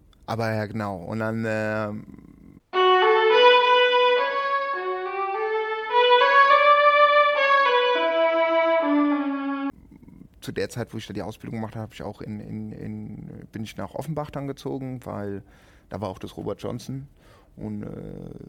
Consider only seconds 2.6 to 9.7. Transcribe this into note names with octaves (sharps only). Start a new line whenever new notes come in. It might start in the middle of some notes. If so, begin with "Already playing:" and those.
F#4
A4
B4
B4
C#5
F#4
G4
A4
B4
C#5
D5
C#5
B4
E4
D4
C#4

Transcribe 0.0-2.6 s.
Aber ja, genau. Und dann äh,